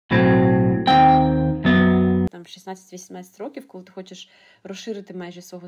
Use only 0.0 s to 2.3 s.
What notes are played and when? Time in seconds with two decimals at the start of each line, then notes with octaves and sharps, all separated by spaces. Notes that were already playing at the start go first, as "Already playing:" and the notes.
0.11 B1 A2 F#3 C4
0.87 D#2 D#3 A3 C4 G5
1.64 F#2 F#3 B3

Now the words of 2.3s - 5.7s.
там 16-18 років, коли ти хочеш розширити межі свого